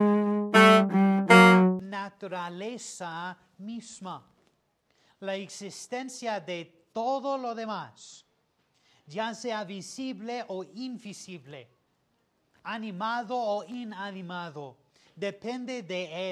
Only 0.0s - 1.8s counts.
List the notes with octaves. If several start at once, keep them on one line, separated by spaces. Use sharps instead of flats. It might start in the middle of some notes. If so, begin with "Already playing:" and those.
Already playing: G#3
G3 A3
G3
F#3 A#3